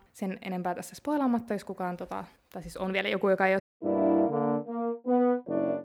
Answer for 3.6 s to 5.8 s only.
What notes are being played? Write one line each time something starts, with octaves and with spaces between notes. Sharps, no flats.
G2 B2 A#3 D4 E4
D3 A#3
A#3
B3
F#1 C#2 F#2 D4 E4 C#5